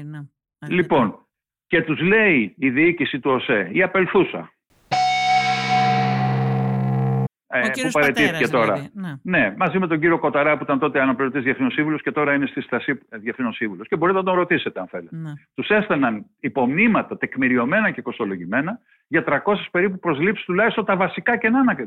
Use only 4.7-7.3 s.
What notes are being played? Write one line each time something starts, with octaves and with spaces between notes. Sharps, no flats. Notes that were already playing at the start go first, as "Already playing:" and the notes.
C2 F#5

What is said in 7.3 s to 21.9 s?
ε, που παρετήθηκε τώρα. Δηλαδή, ναι. ναι. μαζί με τον κύριο Κοταρά που ήταν τότε αναπληρωτής διευθύνων σύμβουλο και τώρα είναι στη στασή διευθύνων σύμβουλο. Και μπορείτε να τον ρωτήσετε αν θέλετε. Ναι. Τους έστελναν υπομνήματα τεκμηριωμένα και κοστολογημένα για 300 περίπου προσλήψεις τουλάχιστον τα βασικά και να,